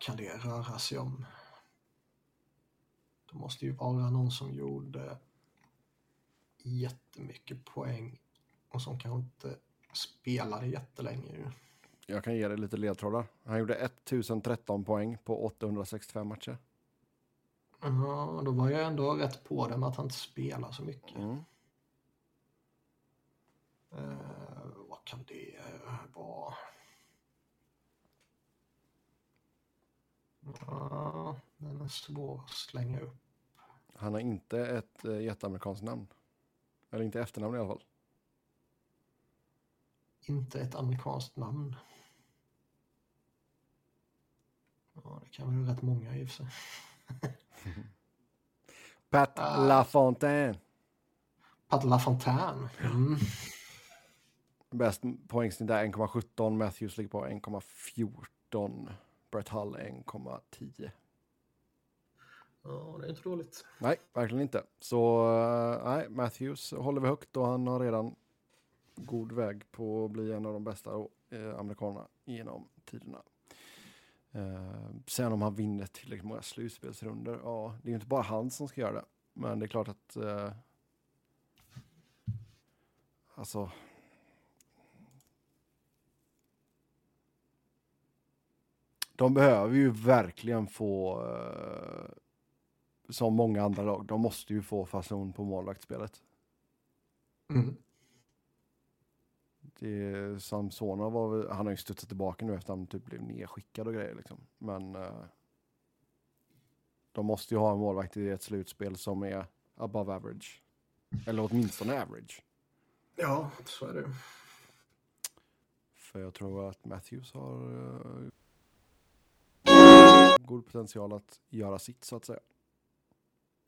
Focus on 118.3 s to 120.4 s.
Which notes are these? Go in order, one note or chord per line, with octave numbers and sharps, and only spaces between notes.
A1 F#3 C#4 C#5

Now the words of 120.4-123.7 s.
god potential att göra sitt så att säga.